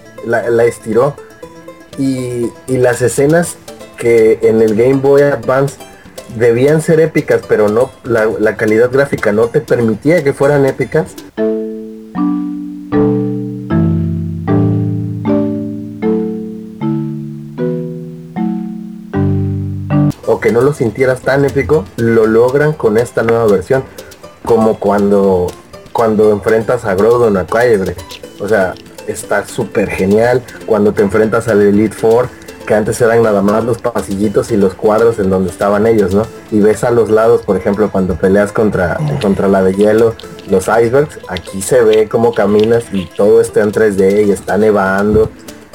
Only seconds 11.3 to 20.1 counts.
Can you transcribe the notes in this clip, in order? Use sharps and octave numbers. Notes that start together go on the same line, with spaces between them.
A3 E4 A4 E5
F#3 B3 D4
B2 G3 D4 A4
F#2 E3 A3 E4
A2 E3 G3 D4 G4
A3 D4 G4 D5
F#3 A3 E4 A4
D3 A3 E4
E3 B3 F#4 B4
F#3 A3 E4
G2 D3 G3 D4 G4
D3 G3 D4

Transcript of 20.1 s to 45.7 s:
o que no lo sintieras tan épico, lo logran con esta nueva versión. Como cuando, cuando enfrentas a Groudon a Kyber. O sea, está súper genial. Cuando te enfrentas al Elite Four, que antes eran nada más los pasillitos y los cuadros en donde estaban ellos, ¿no? Y ves a los lados, por ejemplo, cuando peleas contra, contra la de hielo, los icebergs, aquí se ve cómo caminas y todo está en 3D y está nevando.